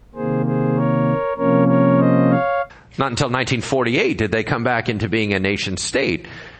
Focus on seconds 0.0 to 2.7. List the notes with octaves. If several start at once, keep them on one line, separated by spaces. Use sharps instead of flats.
C3 D#3 A#3 G#4 C5
G#4 C5
A#4 C#5
C3 F3 A#3 C#4 A#4 C#5
A#4 C#5
C5 D#5
C#5 F5